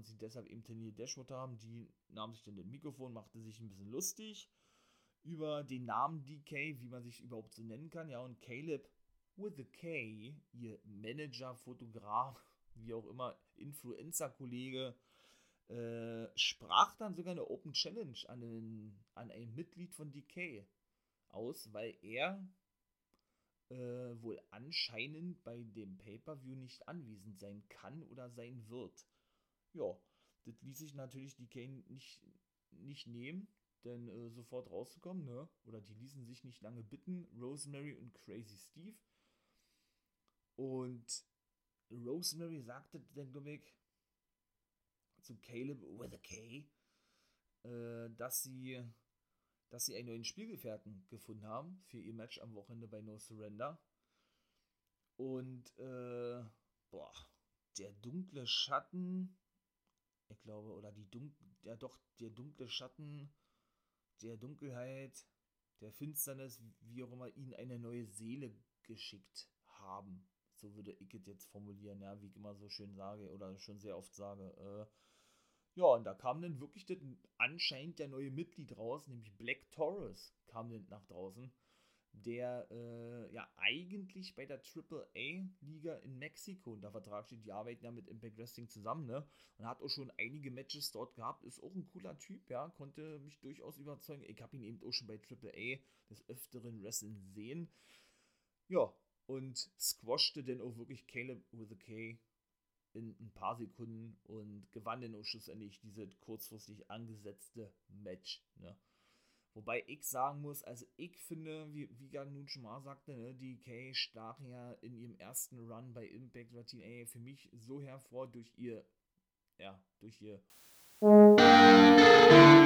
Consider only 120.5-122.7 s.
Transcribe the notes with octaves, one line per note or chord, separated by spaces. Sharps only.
G#3
A#3 D4 G5
G#4 A4
D3 E4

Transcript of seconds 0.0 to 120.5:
sie deshalb eben Tennille Dashwood haben. Die nahm sich dann das Mikrofon, machte sich ein bisschen lustig über den Namen DK, wie man sich überhaupt so nennen kann. Ja, und Caleb with a K, ihr Manager, Fotograf, wie auch immer, Influencer-Kollege, äh, sprach dann sogar eine Open Challenge an, einen, an ein Mitglied von DK aus, weil er äh, wohl anscheinend bei dem Pay-Per-View nicht anwesend sein kann oder sein wird. Ja, das ließ sich natürlich Kane nicht, nicht nehmen, denn äh, sofort rauszukommen, ne? Oder die ließen sich nicht lange bitten, Rosemary und Crazy Steve. Und Rosemary sagte glaube ich, zu Caleb with a K, äh, dass sie dass sie einen neuen Spielgefährten gefunden haben für ihr Match am Wochenende bei No Surrender. Und, äh, boah, der dunkle Schatten, ich glaube, oder die dunkle, ja doch, der dunkle Schatten der Dunkelheit, der Finsternis, wie auch immer, ihnen eine neue Seele geschickt haben. So würde ich es jetzt formulieren, ja, wie ich immer so schön sage oder schon sehr oft sage. Äh, ja, und da kam dann wirklich das, anscheinend der neue Mitglied raus, nämlich Black Taurus kam dann nach draußen, der äh, ja eigentlich bei der AAA-Liga in Mexiko unter Vertrag steht. Die arbeiten ja mit Impact Wrestling zusammen, ne? Und hat auch schon einige Matches dort gehabt. Ist auch ein cooler Typ, ja. Konnte mich durchaus überzeugen. Ich habe ihn eben auch schon bei AAA des Öfteren Wrestling sehen. Ja, und squashte dann auch wirklich Caleb with a K in ein paar Sekunden und gewann dann auch schlussendlich dieses kurzfristig angesetzte Match. Ne? Wobei ich sagen muss, also ich finde, wie, wie nun schon mal sagte, ne, die Kay stachen ja in ihrem ersten Run bei Impact oder TNA für mich so hervor durch ihr, ja, durch ihr